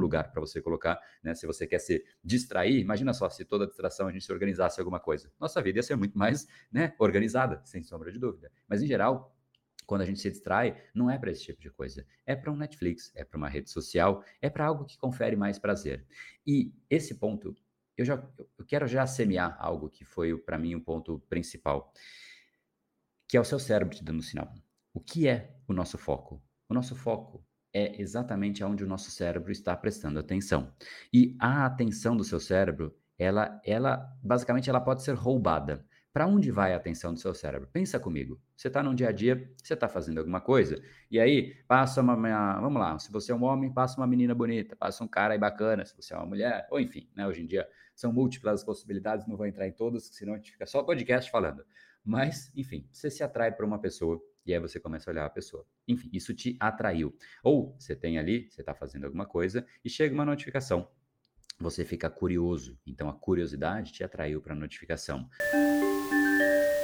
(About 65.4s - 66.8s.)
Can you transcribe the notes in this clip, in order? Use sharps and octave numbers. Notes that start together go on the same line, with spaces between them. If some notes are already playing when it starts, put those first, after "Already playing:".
Already playing: D5 A6
D4
G4
D4 A6
G6
A6
D5 A#6